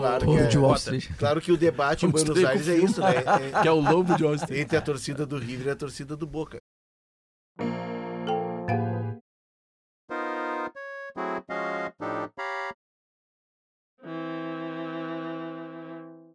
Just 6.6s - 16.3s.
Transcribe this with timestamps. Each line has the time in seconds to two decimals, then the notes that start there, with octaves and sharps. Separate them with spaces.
7.59 A#1 F3 A#3
8.27 A4 G5
8.68 A2 A#3 G4 G#4 B4 F5 F#5
10.10 B3 D#4 F4 A#4 C5
10.76 C#5
11.17 F#3 A3 C4 E4 F#4 G#4
11.50 F3 G#3 C#4 F#4 D#5 F5
12.01 A2 F3 D4 D#4 G4 A4
12.38 G4 C#5 F5 A#5 B5
14.04 E3 C4